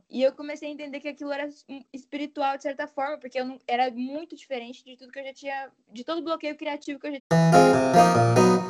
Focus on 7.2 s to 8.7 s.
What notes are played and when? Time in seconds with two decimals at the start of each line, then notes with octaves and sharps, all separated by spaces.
7.31 E3
7.52 G#3 C4 F4
7.73 C3
7.94 F3 A#3 D#4
8.15 A#2
8.36 F#3 B3 D#4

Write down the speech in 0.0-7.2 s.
E eu comecei a entender que aquilo era espiritual de certa forma, porque eu não, era muito diferente de tudo que eu já tinha, de todo o bloqueio criativo que eu já